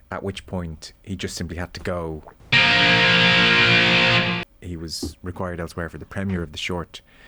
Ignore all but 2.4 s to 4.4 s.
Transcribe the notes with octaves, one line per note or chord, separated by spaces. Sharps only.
F3 A#3